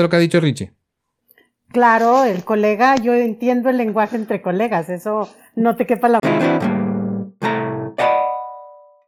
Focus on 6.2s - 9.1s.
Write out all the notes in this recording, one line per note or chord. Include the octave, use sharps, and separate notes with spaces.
C3 D#3 G#3 D4 E4 F4
E3 C4 D4 E4 F#4
A2 G3 A#3
C2 A2 A3 A#5
D5 D#5 F#5 G5 B5